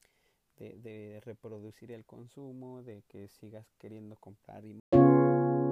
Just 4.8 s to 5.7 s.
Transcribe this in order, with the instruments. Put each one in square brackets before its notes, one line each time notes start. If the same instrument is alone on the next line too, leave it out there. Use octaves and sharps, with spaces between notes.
[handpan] C#3 B3 C#4 F4 C#5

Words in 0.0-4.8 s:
de, reproducir el consumo, de que sigas queriendo comprar